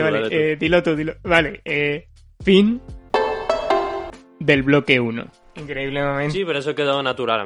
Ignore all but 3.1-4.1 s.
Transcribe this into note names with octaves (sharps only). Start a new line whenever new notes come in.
A4 C5
E5
F4 G4 E5